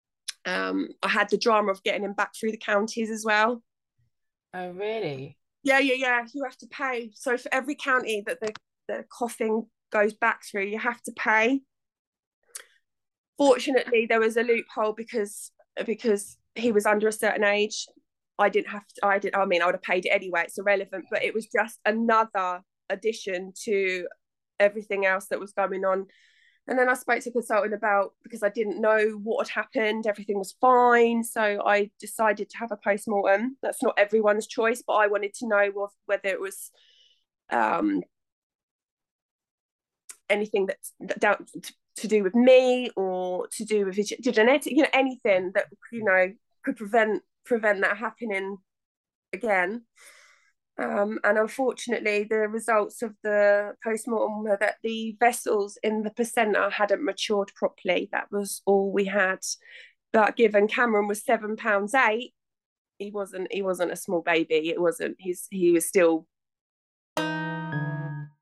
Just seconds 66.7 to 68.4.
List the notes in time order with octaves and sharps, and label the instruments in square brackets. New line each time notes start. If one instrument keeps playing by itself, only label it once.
[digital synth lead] E3 [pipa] D#4
[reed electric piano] D3 G#6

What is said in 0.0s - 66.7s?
um i had the drama of getting him back through the counties as well. Oh really? Yeah yeah yeah you have to pay. So for every county that the the coffin goes back through you have to pay. Fortunately there was a loophole because because he was under a certain age I didn't have to, I didn't, I mean I would have paid it anyway it's irrelevant but it was just another addition to everything else that was going on. And then I spoke to a consultant about because I didn't know what had happened everything was fine so I decided to have a post-mortem. That's not everyone's choice but I wanted to know whether it was um anything that down to, to do with me or to do with genetic you know anything that you know could prevent prevent that happening again. Um, and unfortunately, the results of the postmortem were that the vessels in the placenta hadn't matured properly. That was all we had. but given Cameron was seven pounds eight, he wasn't he wasn't a small baby. It wasn't he's he was still